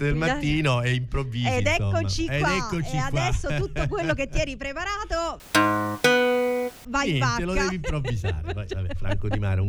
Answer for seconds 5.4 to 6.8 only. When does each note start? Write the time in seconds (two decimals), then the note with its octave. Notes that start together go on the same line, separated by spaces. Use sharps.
5.55 G#2
6.04 B3